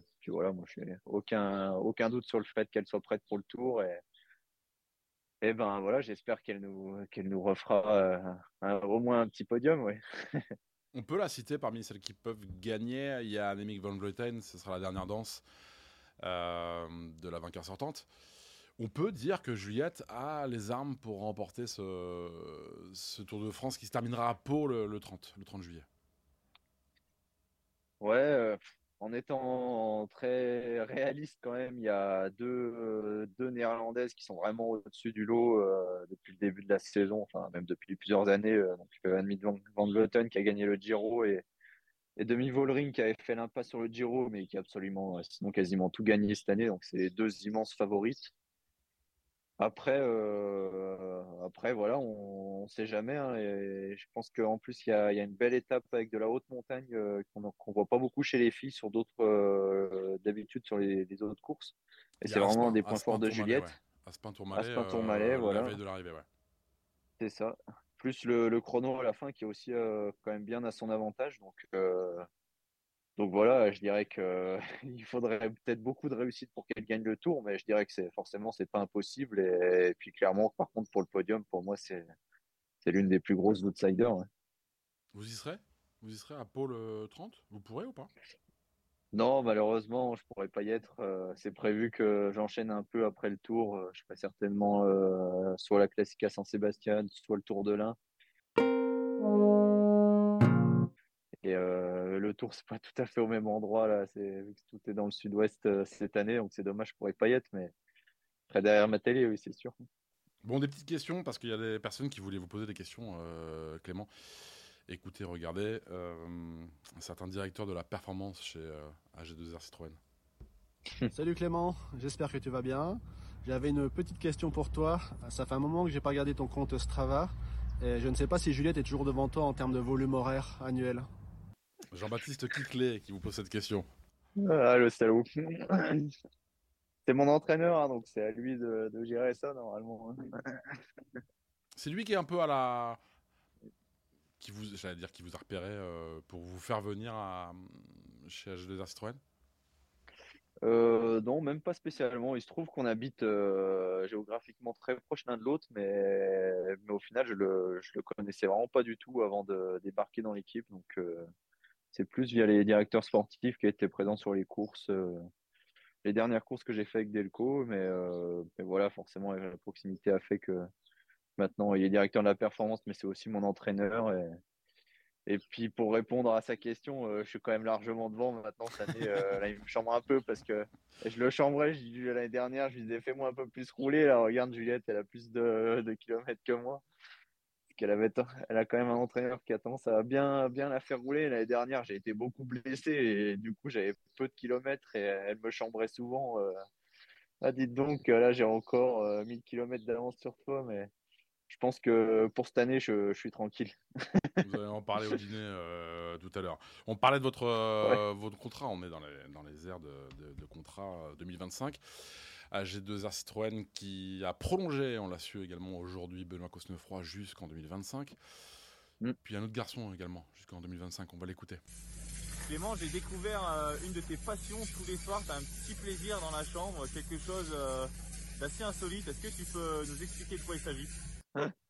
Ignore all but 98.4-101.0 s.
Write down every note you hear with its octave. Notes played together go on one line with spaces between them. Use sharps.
C4 A#4
G#3
A#2 C#3 F3